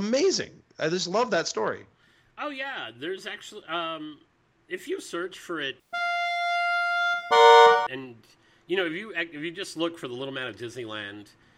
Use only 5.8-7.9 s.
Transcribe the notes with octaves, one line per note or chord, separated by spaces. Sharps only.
F5
A#4 D5 F#5 C6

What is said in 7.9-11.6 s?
and you know if you if you just look for the Little Man of Disneyland